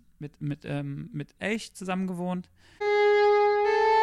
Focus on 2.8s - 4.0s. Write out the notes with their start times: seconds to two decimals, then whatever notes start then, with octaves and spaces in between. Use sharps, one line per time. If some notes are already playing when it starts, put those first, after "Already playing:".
Already playing: G#4
3.65 A4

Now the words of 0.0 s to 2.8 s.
mit, mit, ähm, mit Elch zusammen gewohnt.